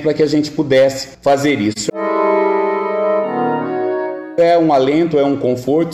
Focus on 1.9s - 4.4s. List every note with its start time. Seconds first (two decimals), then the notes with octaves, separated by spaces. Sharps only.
1.93 G3 G#3 E4 A4 D#5
3.22 A#2 D#3 B3 C#4 A#5
3.58 D#4 F#4 C#5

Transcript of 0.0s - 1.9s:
para que a gente pudesse fazer isso.